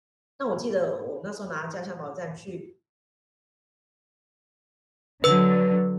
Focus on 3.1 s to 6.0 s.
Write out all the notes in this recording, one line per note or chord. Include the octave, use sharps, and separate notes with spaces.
D3 F#3 B4 E6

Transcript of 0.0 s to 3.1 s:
那我记得我那时候拿《家乡宝站》去。